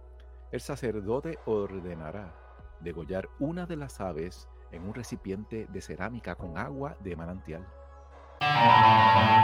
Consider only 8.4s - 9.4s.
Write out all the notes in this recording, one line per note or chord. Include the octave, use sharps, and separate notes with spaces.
D3
A#2
A2
A2
G2
A2